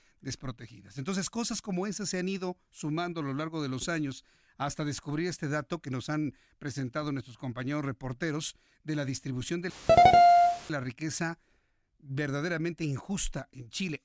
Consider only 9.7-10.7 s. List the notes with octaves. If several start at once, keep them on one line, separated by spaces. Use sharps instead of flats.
E5
F5
F#5
F5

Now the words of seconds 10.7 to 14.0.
la riqueza verdaderamente injusta en Chile.